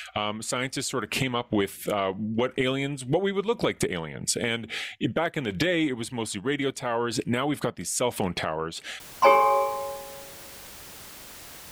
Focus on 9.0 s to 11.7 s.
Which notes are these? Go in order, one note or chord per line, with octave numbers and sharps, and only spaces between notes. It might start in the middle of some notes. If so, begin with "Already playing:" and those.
G4 A4 C#5 G#5 A#5 C6